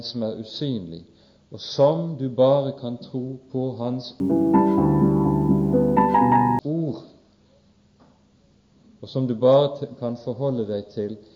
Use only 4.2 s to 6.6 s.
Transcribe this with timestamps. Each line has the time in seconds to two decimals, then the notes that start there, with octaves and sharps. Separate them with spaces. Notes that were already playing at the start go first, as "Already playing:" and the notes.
Already playing: F#2 C#3 G3
4.30 E3
4.53 G3 A5 B5
4.77 D2
5.01 G3
5.25 D2
5.49 G3
5.73 B3
5.97 G3 A5 B5
6.14 G#5 A#5
6.21 B2
6.32 G#5 A#5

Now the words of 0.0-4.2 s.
som er usynlig, og som du bare kan tro på Hans